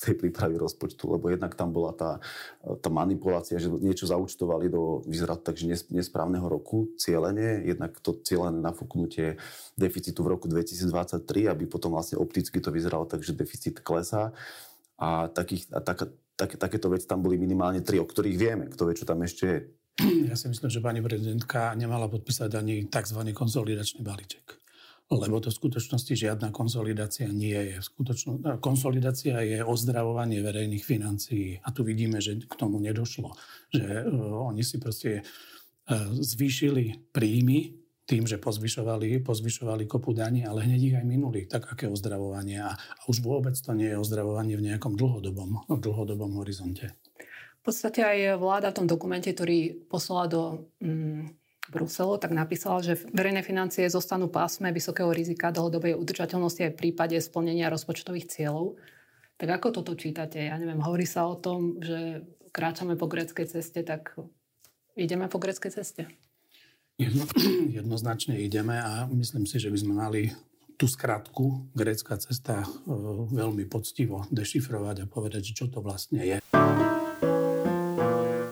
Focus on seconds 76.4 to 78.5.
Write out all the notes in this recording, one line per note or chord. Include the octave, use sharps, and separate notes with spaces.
A2 D3 F#3 E5 D6 G6
D#4 E4
E3 C#4
F3
A#2 E3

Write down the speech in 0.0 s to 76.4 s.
tej prípravy rozpočtu, lebo jednak tam bola tá, tá manipulácia, že niečo zaučtovali do, vyzerá takže nesprávneho roku, cieľenie, jednak to cieľené nafúknutie deficitu v roku 2023, aby potom vlastne opticky to vyzeralo tak, že deficit klesá a, takých, a tak, tak, takéto veci tam boli minimálne tri, o ktorých vieme, kto vie, čo tam ešte je. Ja si myslím, že pani prezidentka nemala podpísať ani tzv. konsolidačný balíček lebo to v skutočnosti žiadna konsolidácia nie je. Skutočno, konsolidácia je ozdravovanie verejných financií a tu vidíme, že k tomu nedošlo. Že uh, oni si proste uh, zvýšili príjmy tým, že pozvyšovali, pozvyšovali kopu daní, ale hneď ich aj minuli. Tak aké ozdravovanie. A, a už vôbec to nie je ozdravovanie v nejakom dlhodobom, v dlhodobom horizonte. V podstate aj vláda v tom dokumente, ktorý poslala do mm, Bruselu, tak napísala, že verejné financie zostanú pásme vysokého rizika dlhodobej udržateľnosti aj v prípade splnenia rozpočtových cieľov. Tak ako toto čítate? Ja neviem, hovorí sa o tom, že kráčame po greckej ceste, tak ideme po greckej ceste? Jedno, jednoznačne ideme a myslím si, že by sme mali tú skratku grécka cesta e, veľmi poctivo dešifrovať a povedať, čo to vlastne je.